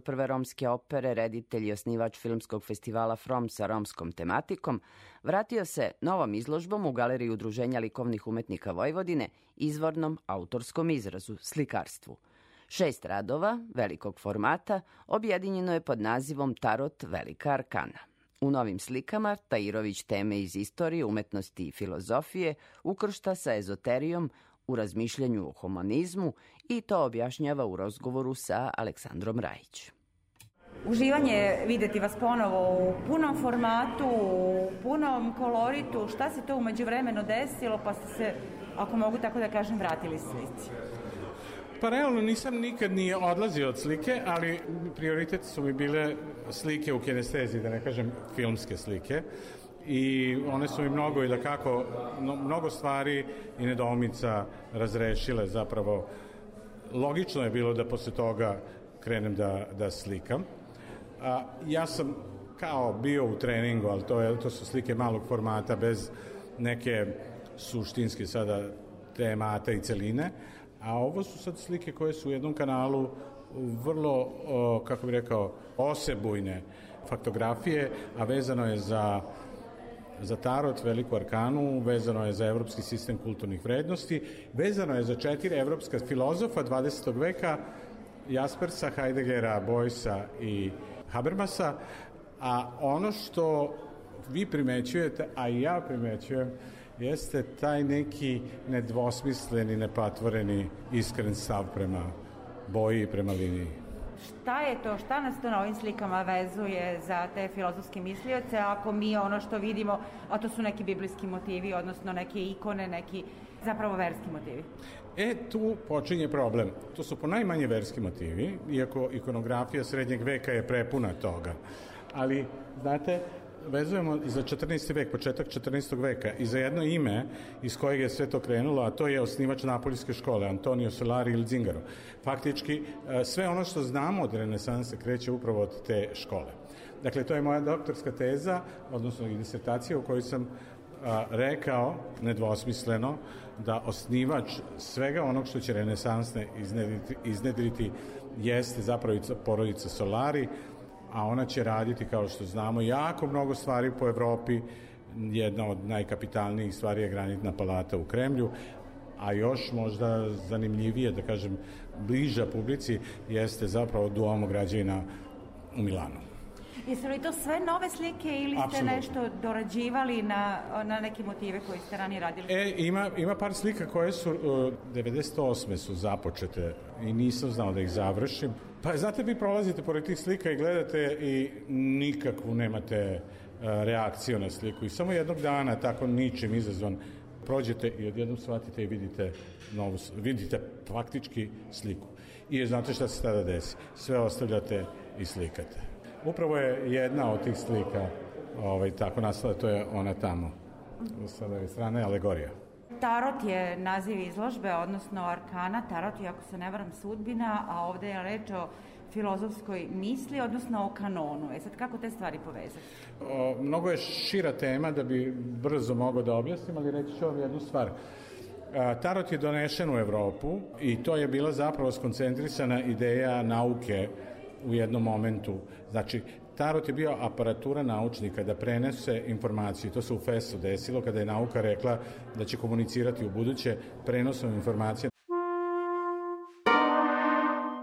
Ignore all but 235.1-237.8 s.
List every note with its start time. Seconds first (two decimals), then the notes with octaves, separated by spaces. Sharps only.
235.29 F4
236.66 B3 D4 D#4 A#4 D5 C6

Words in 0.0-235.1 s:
prve romske opere, reditelj i osnivač filmskog festivala From sa romskom tematikom, vratio se novom izložbom u Galeriji Udruženja likovnih umetnika Vojvodine izvornom autorskom izrazu, slikarstvu. Šest radova, velikog formata, objedinjeno je pod nazivom Tarot Velika Arkana. U novim slikama Tairović teme iz istorije, umetnosti i filozofije ukršta sa ezoterijom u razmišljanju o humanizmu i to objašnjava u razgovoru sa Aleksandrom Rajić. Uživanje je videti vas ponovo u punom formatu, u punom koloritu. Šta se to umeđu vremenu desilo pa ste se, ako mogu tako da kažem, vratili slici? Pa realno nisam nikad nije odlazio od slike, ali prioritet su mi bile slike u kinestezi, da ne kažem filmske slike. I one su mi mnogo i da kako, mnogo stvari i nedomica razrešile zapravo. Logično je bilo da posle toga krenem da, da slikam. A, ja sam kao bio u treningu, ali to, je, to su slike malog formata bez neke suštinske sada temata i celine, A ovo su sad slike koje su u jednom kanalu vrlo, kako bih rekao, osebujne faktografije, a vezano je za za Tarot, Veliku Arkanu, vezano je za evropski sistem kulturnih vrednosti, vezano je za četiri evropska filozofa 20. veka, Jaspersa, Heideggera, Bojsa i Habermasa, a ono što vi primećujete, a i ja primećujem, jeste taj neki nedvosmisleni, nepatvoreni, iskren stav prema boji i prema liniji. Šta je to, šta nas to na ovim slikama vezuje za te filozofske mislioce, ako mi ono što vidimo, a to su neki biblijski motivi, odnosno neke ikone, neki zapravo verski motivi? E, tu počinje problem. To su po najmanje verski motivi, iako ikonografija srednjeg veka je prepuna toga. Ali, znate, vezujemo za 14. vek, početak 14. veka i za jedno ime iz kojeg je sve to krenulo, a to je osnivač Napolijske škole, Antonio Solari ili Zingaro. Faktički, e, sve ono što znamo od renesanse kreće upravo od te škole. Dakle, to je moja doktorska teza, odnosno disertacija u kojoj sam rekao nedvosmisleno da osnivač svega onog što će renesansne iznedriti, iznedriti jeste zapravo porodica Solari, a ona će raditi, kao što znamo, jako mnogo stvari po Evropi. Jedna od najkapitalnijih stvari je granitna palata u Kremlju, a još možda zanimljivije, da kažem, bliža publici jeste zapravo Duomo građevina u Milanu. Jesu li to sve nove slike ili ste Apsolutno. nešto dorađivali na, na neke motive koji ste ranije radili? E, ima, ima par slika koje su, uh, 98. su započete i nisam znao da ih završim. Pa znate, vi prolazite pored tih slika i gledate i nikakvu nemate uh, reakciju na sliku i samo jednog dana, tako ničim izazvan, prođete i odjednom shvatite i vidite novu, vidite faktički sliku. I znate šta se tada desi? Sve ostavljate i slikate. Upravo je jedna od tih slika ovaj, tako nastala, to je ona tamo. Sa ove strane, alegorija. Tarot je naziv izložbe, odnosno arkana. Tarot je, ako se ne varam, sudbina, a ovde je reč o filozofskoj misli, odnosno o kanonu. E sad, kako te stvari povezati? O, mnogo je šira tema da bi brzo mogao da objasnim, ali reći ću vam jednu stvar. A, Tarot je donešen u Evropu i to je bila zapravo skoncentrisana ideja nauke u jednom momentu. Znači, Tarot je bio aparatura naučnika da prenese informaciju. To se u FES-u desilo kada je nauka rekla da će komunicirati u buduće prenosom informacije